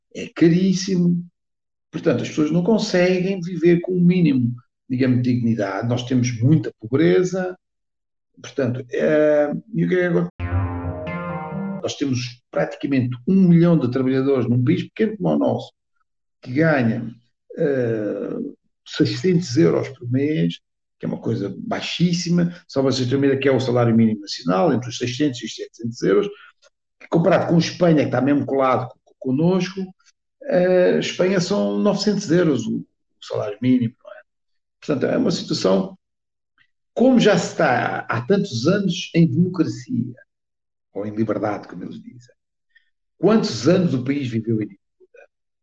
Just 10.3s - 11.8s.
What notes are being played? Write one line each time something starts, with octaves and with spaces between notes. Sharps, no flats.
F2
G2
F2
D#3
F3
D#3
G3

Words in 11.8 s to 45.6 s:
Nós temos praticamente um milhão de trabalhadores num país pequeno como o nosso, que ganha é, 600 euros por mês, que é uma coisa baixíssima, só vocês terem uma ideia que é o salário mínimo nacional, entre os 600 e os 700 euros, comparado com Espanha, que está mesmo colado connosco, a Espanha são 900 euros o, salário mínimo, não é? Portanto, é uma situação, como já se está há tantos anos em democracia, ou em liberdade, como eles dizem, quantos anos o país viveu em ditadura?